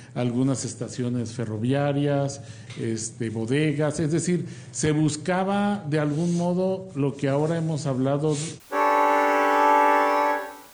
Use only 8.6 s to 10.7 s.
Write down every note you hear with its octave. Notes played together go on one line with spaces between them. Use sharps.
C#4 D4 G4 A4 B4 C#5